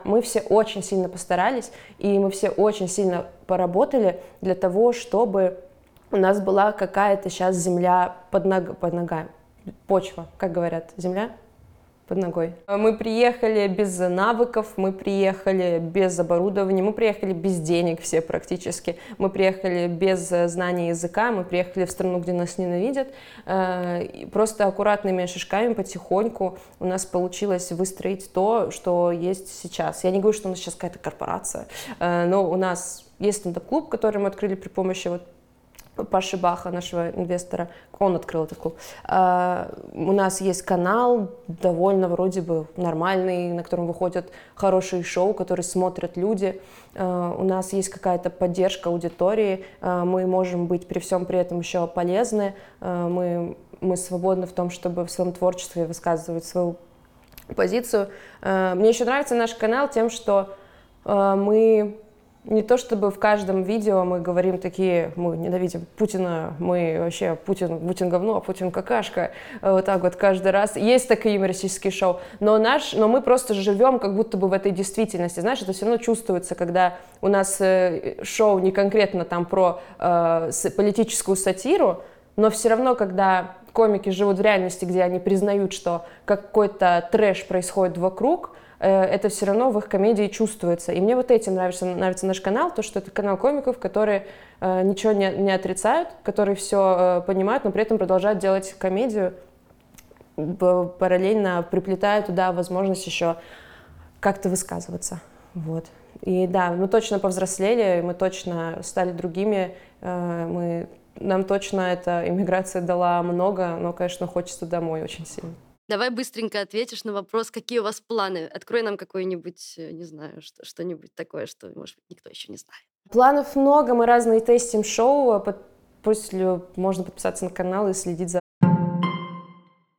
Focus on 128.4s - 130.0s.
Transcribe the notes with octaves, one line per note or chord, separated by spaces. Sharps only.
F3
C6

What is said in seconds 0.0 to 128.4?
мы все очень сильно постарались, и мы все очень сильно поработали для того, чтобы у нас была какая-то сейчас земля под, ног- под ногами, почва, как говорят, земля под ногой. Мы приехали без навыков, мы приехали без оборудования, мы приехали без денег все практически, мы приехали без э, знания языка, мы приехали в страну, где нас ненавидят. Э, и Просто аккуратными шажками, потихоньку у нас получилось выстроить то, что есть сейчас. Я не говорю, что у нас сейчас какая-то корпорация, э, но у нас есть стендап-клуб, который мы открыли при помощи вот Паши Баха, нашего инвестора, он открыл этот клуб. А, У нас есть канал, довольно вроде бы нормальный, на котором выходят хорошие шоу, которые смотрят люди. А, У нас есть какая-то поддержка аудитории, А, мы можем быть при всем при этом еще полезны, мы, мы свободны в том, чтобы в своем творчестве высказывать свою позицию. Мне еще нравится наш канал тем, что мы не то чтобы в каждом видео мы говорим такие, мы ненавидим Путина, мы вообще Путин, Путин говно, а Путин какашка, э, вот так вот каждый раз. Есть такие юмористические шоу, но наш, но мы просто живем как будто бы в этой действительности, знаешь, это все равно чувствуется, когда у нас э, шоу не конкретно там про э, политическую сатиру, но все равно, когда комики живут в реальности, где они признают, что какой-то трэш происходит вокруг, это все равно в их комедии чувствуется. И мне вот этим нравится, нравится наш канал, то, что это канал комиков, которые э, ничего не, не отрицают, которые все понимают, но при этом продолжают делать комедию, параллельно приплетая туда возможность еще как-то высказываться. Вот. И да, мы точно повзрослели, мы точно стали другими, э, мы, нам точно эта иммиграция дала много, но, конечно, хочется домой очень сильно. Давай быстренько ответишь на вопрос, какие у вас планы. Открой нам какой-нибудь, э, не знаю, что- что-нибудь такое, что, может быть, никто еще не знает. Планов много, мы разные тестим шоу, а После можно подписаться на канал и следить за